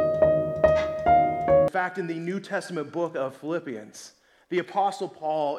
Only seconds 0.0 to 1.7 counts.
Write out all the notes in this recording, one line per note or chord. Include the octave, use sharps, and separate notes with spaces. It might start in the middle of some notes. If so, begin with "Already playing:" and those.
Already playing: D#5
D#5
D#5
F5
C#5